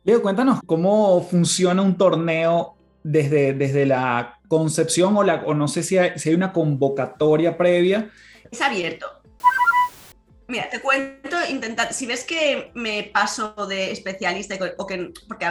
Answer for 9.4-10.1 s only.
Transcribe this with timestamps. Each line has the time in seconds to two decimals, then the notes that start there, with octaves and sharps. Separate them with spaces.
9.44 B5
9.51 G6
9.58 B5
9.65 F6
9.72 B5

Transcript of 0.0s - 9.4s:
Leo, cuéntanos cómo funciona un torneo desde, desde la concepción o, la, o no sé si si hay una convocatoria previa. Es abierto.